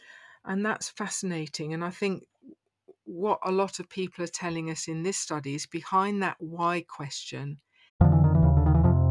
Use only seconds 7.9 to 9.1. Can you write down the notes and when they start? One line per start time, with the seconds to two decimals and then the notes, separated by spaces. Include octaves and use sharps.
8.01 F2 D3 F3
8.12 E3
8.24 D#3
8.35 E3
8.42 D#2 C#3
8.57 D3
8.66 D#3
8.74 E3
8.83 F2 C3 F3